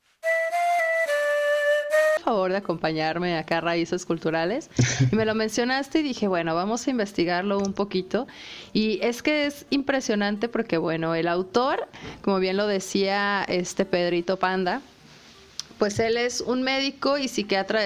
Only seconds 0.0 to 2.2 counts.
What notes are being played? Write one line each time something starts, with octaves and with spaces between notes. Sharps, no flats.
E5
F5
E5
D5
D#5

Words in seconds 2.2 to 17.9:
favor de acompañarme acá a Raíces Culturales. Y me lo mencionaste y dije, bueno, vamos a investigarlo un poquito. Y es que es impresionante porque, bueno, el autor, como bien lo decía este Pedrito Panda, pues él es un médico y psiquiatra